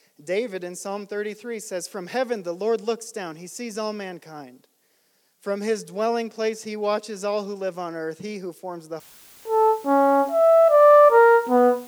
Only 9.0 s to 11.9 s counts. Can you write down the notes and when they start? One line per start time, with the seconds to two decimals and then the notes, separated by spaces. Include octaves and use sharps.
9.48 A4
9.87 C#4
10.31 E5
10.69 D5
11.11 A#4
11.49 B3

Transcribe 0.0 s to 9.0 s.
David in Psalm 33 says, From heaven the Lord looks down, he sees all mankind. From his dwelling place he watches all who live on earth, he who forms the